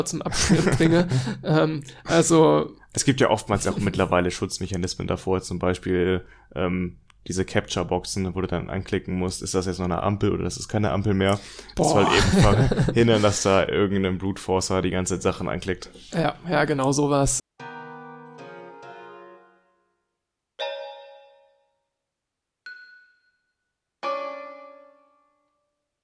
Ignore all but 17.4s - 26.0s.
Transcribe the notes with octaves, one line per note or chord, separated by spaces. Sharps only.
D#3 B3 G5 A#5 D6
F3 C#4 G#4 A#4
F#3 F4
B4 C#5 D#5 G#5 A#5
F#6
C#4 D4 D5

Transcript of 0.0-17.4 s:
zum Abschmieren bringe. ähm, also, Es gibt ja oftmals auch mittlerweile Schutzmechanismen davor, zum Beispiel ähm, diese Capture-Boxen, wo du dann anklicken musst, ist das jetzt noch eine Ampel oder ist es keine Ampel mehr? Das Boah. soll eben verhindern, dass da irgendein Brute Forcer die ganze Zeit Sachen anklickt. Ja, ja, genau sowas.